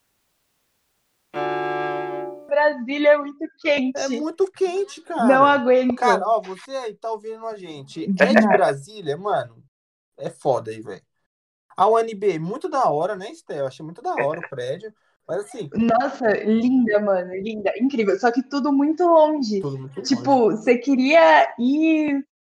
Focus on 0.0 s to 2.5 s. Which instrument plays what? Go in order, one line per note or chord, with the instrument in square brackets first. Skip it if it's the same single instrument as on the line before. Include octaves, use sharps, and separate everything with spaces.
[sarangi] D3 [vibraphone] F4 F#4 G#5